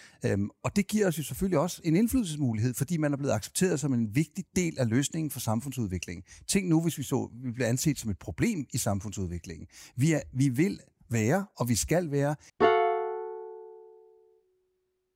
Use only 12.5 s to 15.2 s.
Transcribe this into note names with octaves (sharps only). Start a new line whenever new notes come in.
F#4 A4 F5 F#5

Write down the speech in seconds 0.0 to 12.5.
Øhm, og det giver os jo selvfølgelig også en indflydelsesmulighed, fordi man er blevet accepteret som en vigtig del af løsningen for samfundsudviklingen. Tænk nu, hvis vi så, vi bliver anset som et problem i samfundsudviklingen. Vi, er, vi vil være, og vi skal være,